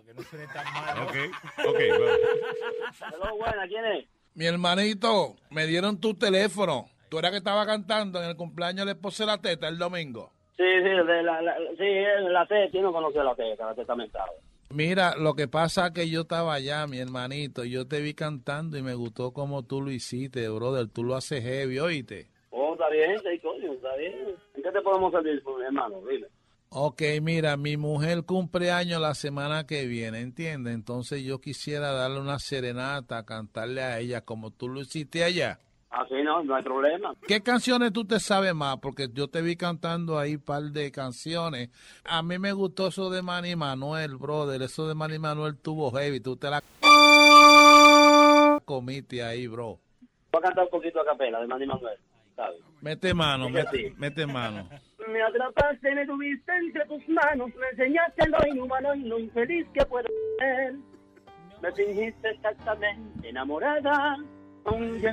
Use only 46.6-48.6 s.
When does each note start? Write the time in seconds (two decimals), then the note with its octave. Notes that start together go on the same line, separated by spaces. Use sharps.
46.84 D4 D6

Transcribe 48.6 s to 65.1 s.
comiste ahí, bro. Voy a cantar un poquito a capela de Manny Manuel, ¿sabes? Mete mano, mete, mete mano. Me atrapaste, me tuviste entre tus manos, me enseñaste lo inhumano y lo infeliz que puedo ser. Me fingiste exactamente enamorada, aunque